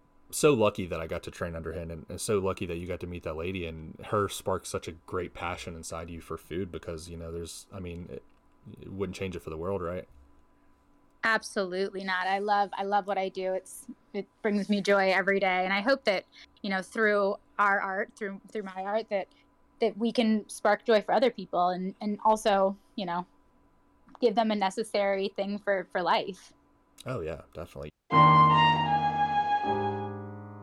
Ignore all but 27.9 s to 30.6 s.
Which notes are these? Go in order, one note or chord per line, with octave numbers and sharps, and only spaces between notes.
F2 D#3 A#3 D4 C6
A#5
G#5
G#2 G3 D4 G4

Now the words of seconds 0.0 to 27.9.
so lucky that I got to train under him and, and so lucky that you got to meet that lady and her sparked such a great passion inside you for food because you know there's I mean it, it wouldn't change it for the world right? Absolutely not. I love i love what i do. It's it brings me joy every day and i hope that you know through our art through through my art that that we can spark joy for other people and and also you know give them a necessary thing for for life oh yeah definitely.